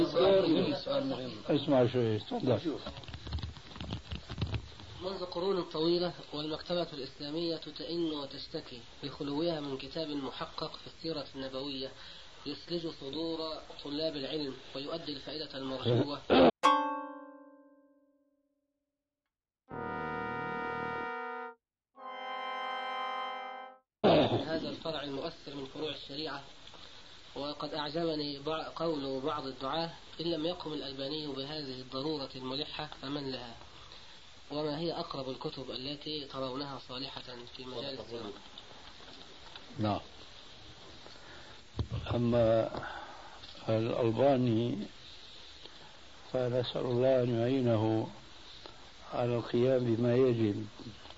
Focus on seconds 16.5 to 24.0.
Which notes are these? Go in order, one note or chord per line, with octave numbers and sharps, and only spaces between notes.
C#4 D4 C5 C#6
D#1 B3 A#4
G#3 B3 C4 G5 C6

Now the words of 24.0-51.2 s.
من هذا الفرع المؤثر من فروع الشريعة. وقد أعجبني قول بعض الدعاة إن لم يقم الألباني بهذه الضرورة الملحة فمن لها؟ وما هي أقرب الكتب التي ترونها صالحة في مجال السيرة؟ نعم. أما الألباني فنسأل الله أن يعينه على القيام بما يجب